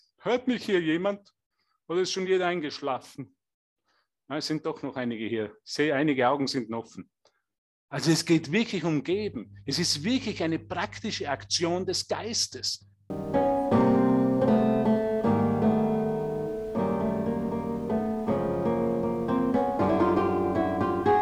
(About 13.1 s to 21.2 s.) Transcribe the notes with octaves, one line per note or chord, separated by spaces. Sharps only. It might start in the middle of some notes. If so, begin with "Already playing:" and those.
Already playing: F#2 D#3 G3
B3 C#4
C3 E3 G3 A#3 C4
C4
A3 B3
A3
G#2 D#3 G3 A#3
A3 B3
F#2 D#3 G3 A#3
A3
A#3
A#3
A3 B3
F#2 C#3 F3 G#3 A#3
A#3
A#3
A#3 C4
B3 C#4
F#2 D3 G3 F4
E4
D#4 F4
F4 G4
E4 F#4
F4 G4
F#4 G#4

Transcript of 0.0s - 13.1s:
Hört mich hier jemand? Oder ist schon jeder eingeschlafen? es sind doch noch einige hier. Ich sehe, einige Augen sind offen. Also es geht wirklich um Geben. Es ist wirklich eine praktische Aktion des Geistes.